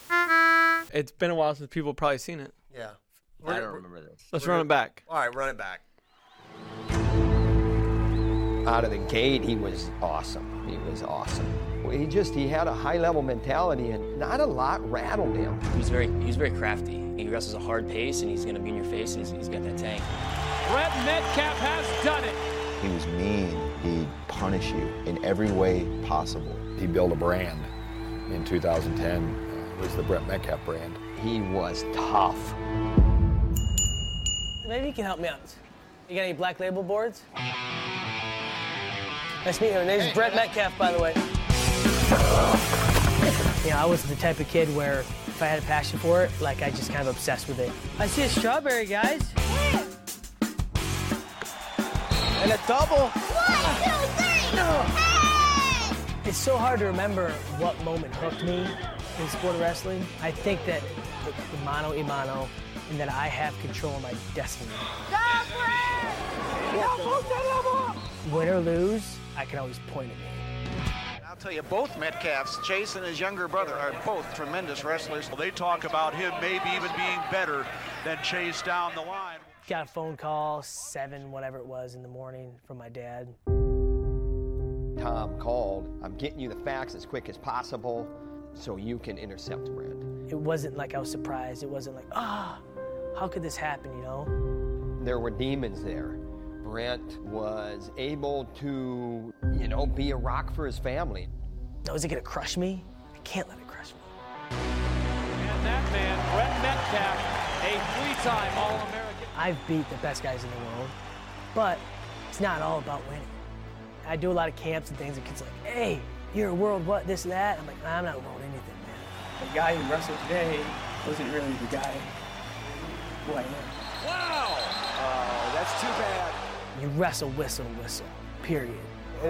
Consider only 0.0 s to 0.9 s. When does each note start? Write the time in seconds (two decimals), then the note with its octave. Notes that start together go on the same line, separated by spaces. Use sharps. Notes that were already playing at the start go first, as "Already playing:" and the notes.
0.11 F4
0.28 E4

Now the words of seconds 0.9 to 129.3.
it's been a while since people have probably seen it. Yeah. I don't remember this. Let's run it back. All right, run it back. out of the gate, he was awesome. He was awesome. He just he had a high level mentality, and not a lot rattled him. He's very he's very crafty. He wrestles a hard pace, and he's going to be in your face, and he's, he's got that tank. Brent Metcalf has done it. He was mean. He'd punish you in every way possible. He built a brand in 2010. Uh, it was the Brent Metcalf brand. He was tough. Maybe you can help me out. You got any black label boards? Nice to meet you. My name's Brett Metcalf, by the way. You know, I wasn't the type of kid where if I had a passion for it, like I just kind of obsessed with it. I see a strawberry, guys. And a double. One, two, three! Hey! It's so hard to remember what moment hooked me in sport of wrestling. I think that the, the mano a mano and that I have control of my destiny. Win or lose, I can always point at me. I'll tell you, both Metcalfs, Chase and his younger brother, are both tremendous wrestlers. Well, they talk about him maybe even being better than Chase down the line. Got a phone call, seven, whatever it was, in the morning from my dad. Tom called. I'm getting you the facts as quick as possible, so you can intercept Brent. It wasn't like I was surprised. It wasn't like, ah, how could this happen, you know? There were demons there. Brent was able to, you know, be a rock for his family. Now, is it gonna crush me? I can't let it crush me. And that man, Brent Metcalf, a three-time All-American. I've beat the best guys in the world, but it's not all about winning. I do a lot of camps and things, and kids are like, hey, you're a world what, this, that. I'm like, nah, I'm not a world anything, man. The guy who wrestled today wasn't really the guy who I am. Wow! Oh, that's too bad. You wrestle, whistle, whistle, period. it